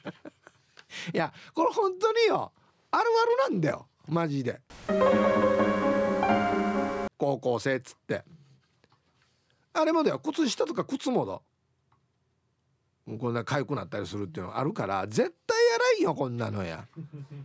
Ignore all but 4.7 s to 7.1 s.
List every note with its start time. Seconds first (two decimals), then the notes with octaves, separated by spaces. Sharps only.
4.89 G3 D#5
5.01 C5
5.06 C#5
5.12 G#2
5.24 C#5
5.36 G#2
5.42 C5
5.59 G#2 C#5
5.82 C#4
6.06 G3
6.23 G5
6.29 G#2 F5
6.52 G3
6.75 C#4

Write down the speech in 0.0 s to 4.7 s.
いやこれ本当によ。あるあるなんだよ。マジで。